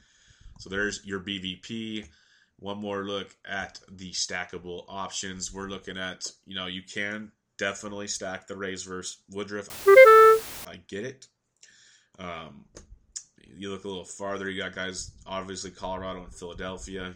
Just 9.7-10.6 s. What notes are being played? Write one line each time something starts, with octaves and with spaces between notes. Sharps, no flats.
G4
C5
A4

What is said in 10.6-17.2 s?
I get it. Um, you look a little farther, you got guys, obviously Colorado and Philadelphia.